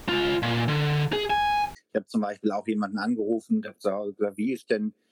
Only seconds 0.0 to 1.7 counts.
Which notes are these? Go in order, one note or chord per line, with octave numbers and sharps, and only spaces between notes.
C#2 F4
A#2
D3
G#4
G#5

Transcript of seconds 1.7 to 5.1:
Ich habe zum Beispiel auch jemanden angerufen, der gesagt, wie ist denn